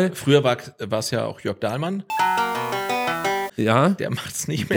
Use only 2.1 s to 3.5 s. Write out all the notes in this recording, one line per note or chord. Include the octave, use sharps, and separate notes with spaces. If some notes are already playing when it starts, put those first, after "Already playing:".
Already playing: A5
F#3
A#3
B2
G3
B3
E3
G3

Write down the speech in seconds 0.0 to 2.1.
Ja, früher war es ja auch Jörg Dahlmann.